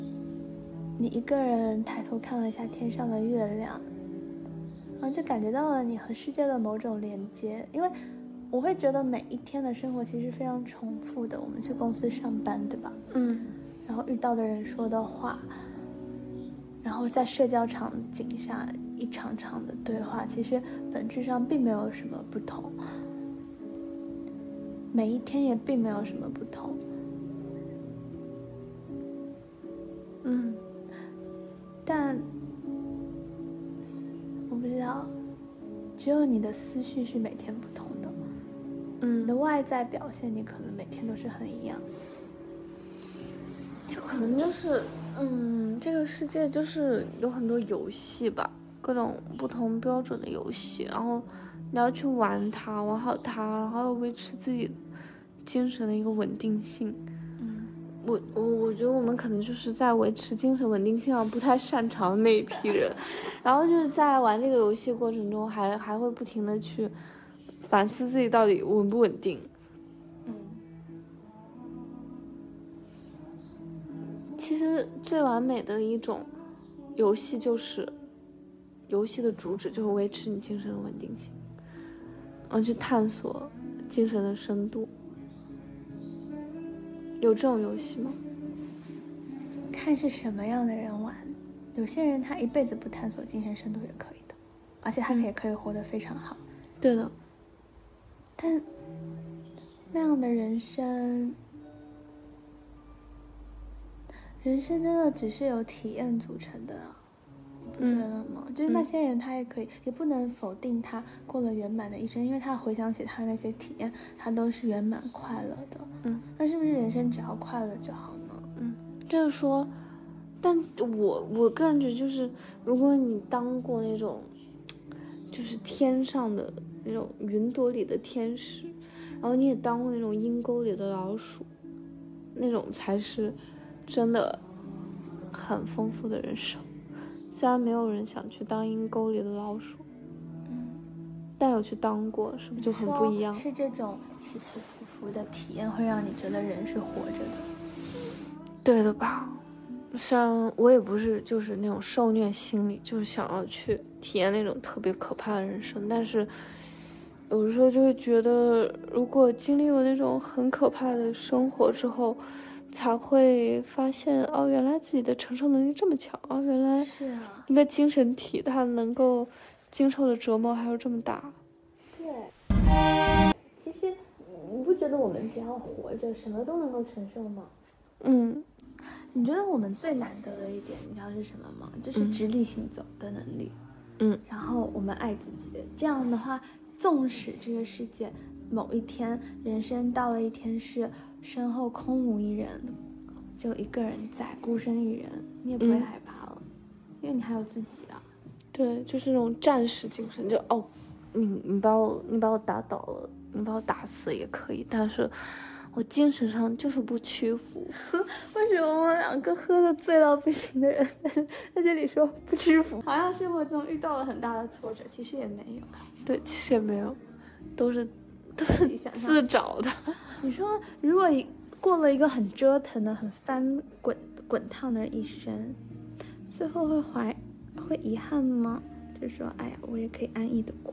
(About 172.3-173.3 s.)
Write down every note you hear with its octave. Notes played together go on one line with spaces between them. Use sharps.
G3
F3
D#3 D#4 G4
F3
G3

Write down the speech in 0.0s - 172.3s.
你一个人抬头看了一下天上的月亮，然后就感觉到了你和世界的某种连接。因为我会觉得每一天的生活其实非常重复的，我们去公司上班，对吧？嗯然后遇到的人说的话，然后在社交场景下一场场的对话，其实本质上并没有什么不同，每一天也并没有什么不同。嗯但我不知道，只有你的思绪是每天不同的，嗯你的嗯外在表现你可能每天都是很一样。就可能就是，嗯，这个世界就是有很多游戏吧，各种不同标准的游戏，然后你要去玩它，玩好它，然后要维持自己精神的一个稳定性。嗯，我我我觉得我们可能就是在维持精神稳定性上不太擅长的那一批人，然后就是在玩这个游戏过程中，还还会不停的去反思自己到底稳不稳定。嗯其实最完美的一种游戏就是，游戏的主旨就是维持你精神的稳定性，然后去探索精神的深度。有这种游戏吗？看是什么样的人玩，有些人他一辈子不探索精神深度也可以的，而且他也可以活得非常好。对的，但那样的人生。人生真的只是由体验组成的，你不觉得吗？就是那些人，他也可以，也不能否定他过了圆满的一生，因为他回想起他那些体验，他都是圆满快乐的。嗯，那是不是人生只要快乐就好呢？嗯，就是说，但我我个人觉得，就是如果你当过那种，就是天上的那种云朵里的天使，然后你也当过那种阴沟里的老鼠，那种才是。真的很丰富的人生，虽然没有人想去当阴沟里的老鼠，嗯，但有去当过，是不是就很不一样？是这种起起伏伏的体验会让你觉得人是活着的，对的吧？虽然我也不是就是那种受虐心理，就是想要去体验那种特别可怕的人生，但是有的时候就会觉得，如果经历了那种很可怕的生活之后。才会发现哦，原来自己的承受能力这么强哦，原来是啊，一个精神体它能够经受的折磨还有这么大。对，